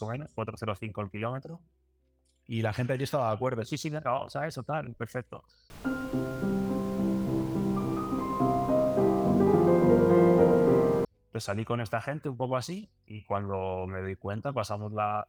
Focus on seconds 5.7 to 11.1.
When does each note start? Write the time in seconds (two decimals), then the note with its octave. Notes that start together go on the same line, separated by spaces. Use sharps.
5.85 C4 F6
6.13 C3
6.42 G3
6.69 C4
6.98 C2
7.26 C2
7.55 G3
7.76 D6
7.83 C2
7.97 D#6
8.11 C4
8.18 C6
8.40 C3 F5
8.68 C4 D#5
8.97 C2 G4
9.25 G1
9.40 G4
9.46 G#4
9.53 F3
9.67 C5
9.81 G1
9.89 A#4
10.09 F3 C5
10.38 F2 A#4
10.67 C3 G4